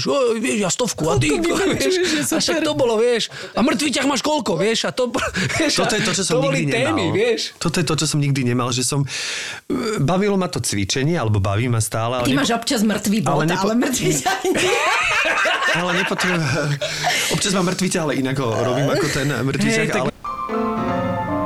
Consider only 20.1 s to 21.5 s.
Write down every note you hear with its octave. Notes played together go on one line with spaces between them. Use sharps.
C6 D6
A3 B3 A4 F5 C6 E6
F2 B2 F#3 D#6
G#2 F5 A5 A6
F3
F#2 D4 D#5 C6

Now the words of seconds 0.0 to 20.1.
O, vieš, ja stovku a ty, vieš, a však to bolo, vieš. A mŕtvý ťah máš koľko, vieš, a to, vieš, Toto je to, čo som to boli nikdy témy, nemal. vieš. Toto je to, čo som nikdy nemal, že som... Bavilo ma to cvičenie, alebo baví ma stále, ale, Ty máš občas mŕtvý bod, ale, ale nepo- mŕtvý ťah nie. ale nepotrebujem... Občas mám mŕtvy ťah, ale inak ho robím ako ten mŕtvy ťah, Hej, tak ale...